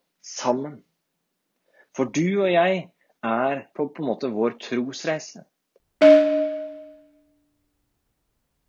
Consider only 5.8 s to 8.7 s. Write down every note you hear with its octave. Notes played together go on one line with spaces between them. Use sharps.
D4 D#5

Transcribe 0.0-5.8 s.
sammen. For du og jeg er på, på en måte vår trosreise,